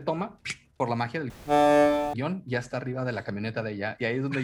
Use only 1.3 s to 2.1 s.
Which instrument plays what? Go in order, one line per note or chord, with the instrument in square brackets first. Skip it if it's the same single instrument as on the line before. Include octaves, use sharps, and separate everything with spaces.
[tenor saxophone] D3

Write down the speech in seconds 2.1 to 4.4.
guion, ya está arriba de la camioneta de ella. Y ahí es donde